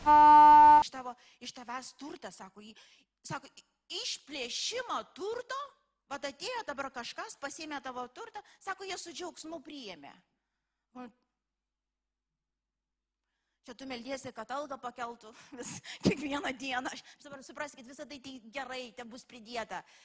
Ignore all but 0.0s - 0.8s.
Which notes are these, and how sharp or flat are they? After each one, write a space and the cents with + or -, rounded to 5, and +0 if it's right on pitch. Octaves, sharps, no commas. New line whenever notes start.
D4 +30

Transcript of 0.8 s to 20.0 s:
iš, tavo, iš tavęs turtas, sako, į, sako, išplėšimo turto, vad atėjo dabar kažkas, pasėmė tavo turtą, sako, jie su džiaugsmu priėmė. Čia tu meldiesi, kad algą pakeltų vis kiekvieną dieną. Aš, aš dabar supraskit, visą tai, tai gerai, te bus pridėta.